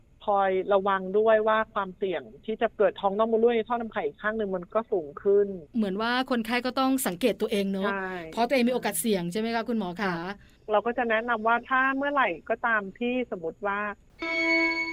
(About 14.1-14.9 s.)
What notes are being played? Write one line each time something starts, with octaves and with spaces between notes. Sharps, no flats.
E4 C#7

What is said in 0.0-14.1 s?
คอยระวังด้วยว่าความเสี่ยงที่จะเกิดท้องน้องมดลูกในท่อนำไข่อีกข้างหนึ่งมันก็สูงขึ้น เหมือนว่าคนไข้ก็ต้องสังเกตตัวเองเนอะใช่เพราะตัวเองมีโอกาสเสี่ยงใช่ไหมคะคุณหมอคะเราก็จะแนะนำว่าถ้าเมื่อไหร่ก็ตามที่สมมติว่า